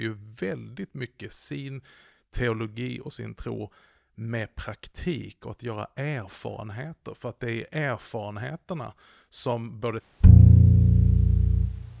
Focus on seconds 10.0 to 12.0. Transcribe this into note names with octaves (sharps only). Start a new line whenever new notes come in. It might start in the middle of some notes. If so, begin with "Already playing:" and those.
A#1 F2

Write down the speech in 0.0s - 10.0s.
ju väldigt mycket sin teologi och sin tro med praktik och att göra erfarenheter. För att det är erfarenheterna som både